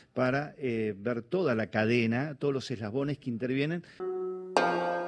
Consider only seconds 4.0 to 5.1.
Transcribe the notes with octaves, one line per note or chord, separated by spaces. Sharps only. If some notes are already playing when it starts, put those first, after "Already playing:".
Already playing: F#3
F3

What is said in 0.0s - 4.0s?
para eh, ver toda la cadena, todos los eslabones que intervienen